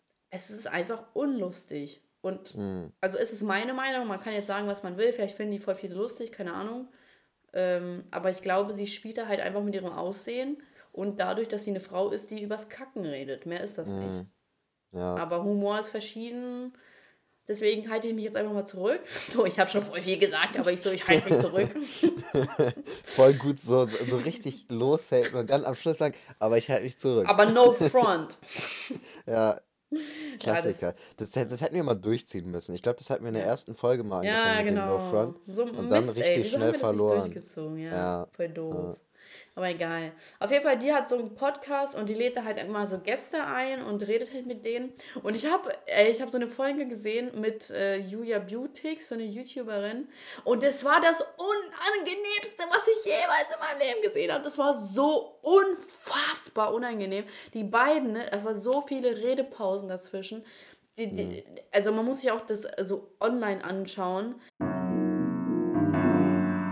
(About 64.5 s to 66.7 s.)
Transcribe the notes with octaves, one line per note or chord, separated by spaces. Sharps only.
F#2 C3
F3 A#3 D#4
C3
F3 A#3 D#4
G2 D#3
F#2
F#3 A#3 C#4 F4
G2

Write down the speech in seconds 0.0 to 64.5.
es ist einfach unlustig. Und mhm. also es ist meine Meinung, man kann jetzt sagen, was man will, vielleicht finden die voll viele lustig, keine Ahnung. Ähm, aber ich glaube, sie spielt da halt einfach mit ihrem Aussehen und dadurch, dass sie eine Frau ist, die übers Kacken redet. Mehr ist das mhm. nicht. Ja. Aber Humor ist verschieden. Deswegen halte ich mich jetzt einfach mal zurück. So, ich habe schon voll viel gesagt, aber ich so, ich halte mich zurück. voll gut so, so richtig loshalten und dann am Schluss sagen, aber ich halte mich zurück. Aber no front. ja, Klassiker. Ja, das, das, das, hätten wir mal durchziehen müssen. Ich glaube, das hatten wir in der ersten Folge mal angefangen ja, genau. mit dem No Front. So, und dann Mist, richtig ey, schnell verloren. Ja, ja, voll doof. Aber egal. Auf jeden Fall, die hat so einen Podcast und die lädt da halt immer so Gäste ein und redet halt mit denen. Und ich habe ich hab so eine Folge gesehen mit äh, Julia Beautix, so eine YouTuberin. Und das war das Unangenehmste, was ich jemals in meinem Leben gesehen habe. Das war so unfassbar unangenehm. Die beiden, ne, es waren so viele Redepausen dazwischen. Die, die, mhm. also man muss sich auch das so online anschauen.